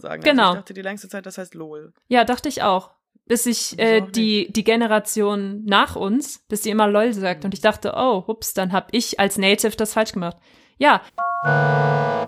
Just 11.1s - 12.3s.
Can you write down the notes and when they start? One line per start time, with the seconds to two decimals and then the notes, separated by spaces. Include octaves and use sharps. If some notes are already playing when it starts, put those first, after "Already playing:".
11.18 F5 C#6 F6
11.45 A2 D3 E3 A#3 F#6